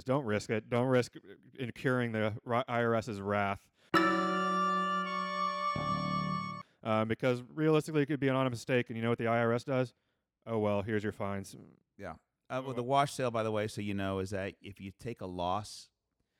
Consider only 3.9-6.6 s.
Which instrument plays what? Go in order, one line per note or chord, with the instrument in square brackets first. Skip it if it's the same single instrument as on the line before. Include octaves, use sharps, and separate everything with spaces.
[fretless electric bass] F#3 [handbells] E4 E6 A6 [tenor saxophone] D5 [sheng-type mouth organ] F6
[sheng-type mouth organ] C#6
[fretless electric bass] D1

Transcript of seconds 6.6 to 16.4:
um, because realistically, it could be an honest mistake. And you know what the IRS does? Oh well, here's your fines. yeah. Uh, well, the wash sale, by the way, so you know, is that if you take a loss,